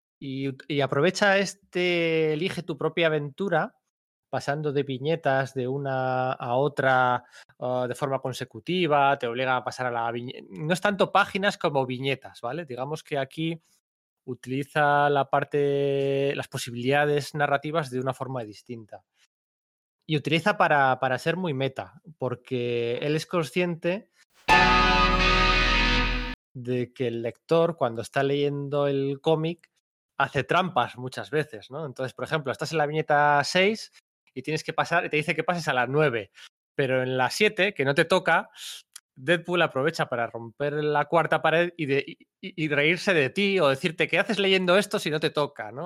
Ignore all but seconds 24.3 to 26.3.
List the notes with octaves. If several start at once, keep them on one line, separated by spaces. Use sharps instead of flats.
E1 B2 F#3 A5 D#6
B3 D#4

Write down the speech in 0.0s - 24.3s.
y, aprovecha este, elige tu propia aventura pasando de viñetas de una a otra uh, de forma consecutiva, te obliga a pasar a la viñeta. No es tanto páginas como viñetas, ¿vale? Digamos que aquí utiliza la parte, las posibilidades narrativas de una forma distinta. Y utiliza para, para ser muy meta, porque él es consciente